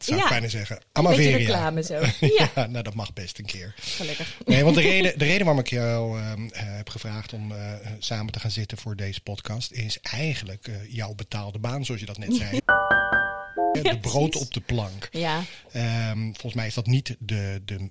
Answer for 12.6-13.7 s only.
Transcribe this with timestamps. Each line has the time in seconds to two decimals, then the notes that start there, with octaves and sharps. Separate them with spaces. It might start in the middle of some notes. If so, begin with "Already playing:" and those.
12.69 A#4 D5 G5 B5 D6 F#6
12.91 G6
13.12 G6
13.56 E4 G#4 C5 F5 A5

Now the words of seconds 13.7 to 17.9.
Hè? De brood op de plank. Ja, Ehm, volgens mij is dat niet de, de,